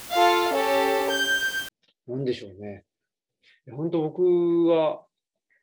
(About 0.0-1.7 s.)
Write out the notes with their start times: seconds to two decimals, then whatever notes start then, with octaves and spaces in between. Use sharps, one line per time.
0.13 F4 A4 F5
0.55 C#4 G4 A4
1.09 G6